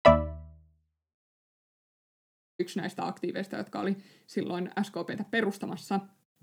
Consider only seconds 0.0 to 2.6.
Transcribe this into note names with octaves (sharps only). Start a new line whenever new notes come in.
D#2 D5 E5 B5